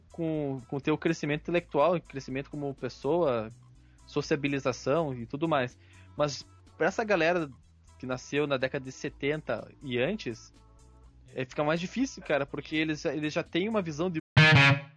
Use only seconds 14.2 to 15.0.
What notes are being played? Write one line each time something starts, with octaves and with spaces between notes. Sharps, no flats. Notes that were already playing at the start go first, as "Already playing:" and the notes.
D#3
C#3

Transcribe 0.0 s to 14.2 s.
com, com o teu crescimento intelectual, crescimento como pessoa, sociabilização e tudo mais. Mas para essa galera que nasceu na década de 70 e antes, é, fica mais difícil, cara, porque eles, eles já têm uma visão de